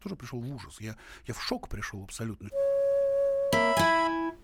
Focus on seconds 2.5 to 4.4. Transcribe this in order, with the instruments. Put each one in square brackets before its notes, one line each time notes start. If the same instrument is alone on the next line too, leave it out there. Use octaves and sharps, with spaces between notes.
[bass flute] C#5
[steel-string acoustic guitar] A#3 [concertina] E5 B5
[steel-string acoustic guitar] E4 G#5